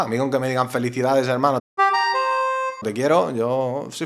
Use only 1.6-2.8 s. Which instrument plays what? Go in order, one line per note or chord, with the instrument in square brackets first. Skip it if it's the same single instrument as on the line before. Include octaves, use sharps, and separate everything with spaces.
[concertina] G4
A#5
C5